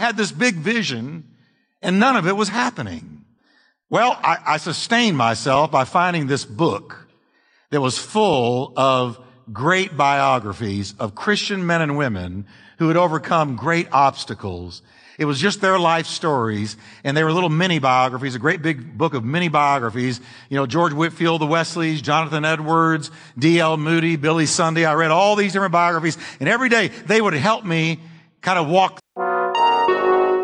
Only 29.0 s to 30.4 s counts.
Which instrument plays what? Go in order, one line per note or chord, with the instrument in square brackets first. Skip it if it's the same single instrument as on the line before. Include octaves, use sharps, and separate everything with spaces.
[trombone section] F#3 B3 F4
[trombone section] B1 F#2 [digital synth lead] A#5
[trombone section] G#1 D#3 F#3 [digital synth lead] F#4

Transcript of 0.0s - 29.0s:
had this big vision and none of it was happening. Well, I, I sustained myself by finding this book that was full of great biographies of Christian men and women who had overcome great obstacles. It was just their life stories, and they were little mini biographies, a great big book of mini biographies. You know, George Whitefield, the Wesleys, Jonathan Edwards, D.L. Moody, Billy Sunday. I read all these different biographies, and every day they would help me kind of walk